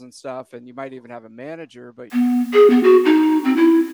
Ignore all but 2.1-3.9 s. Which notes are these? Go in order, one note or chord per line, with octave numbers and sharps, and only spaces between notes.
B3
G#4
B3
F#4
D#4
C4
E4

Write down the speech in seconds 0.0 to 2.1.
and stuff and you might even have a manager but